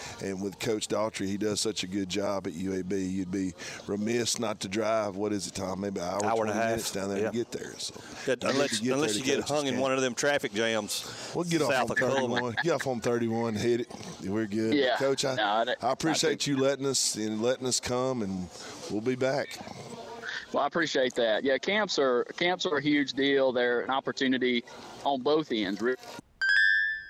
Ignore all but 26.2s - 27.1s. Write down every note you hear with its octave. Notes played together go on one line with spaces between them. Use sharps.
G6
G#6
A6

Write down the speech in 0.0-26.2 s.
And with Coach Daugherty, he does such a good job at UAB. You'd be remiss not to drive. What is it, Tom? Maybe an hour, Hour and a half. minute down there Yeah. to get there. So That- unless get unless there you get Coach's hung in one of them traffic jams. We'll get off south on of 31. Get off on 31, hit it. We're good. Yeah. Coach, I, No, I- I appreciate you letting us and letting us come, and we'll be back. Well, I appreciate that. Yeah, camps are camps are a huge deal. They're an opportunity on both ends.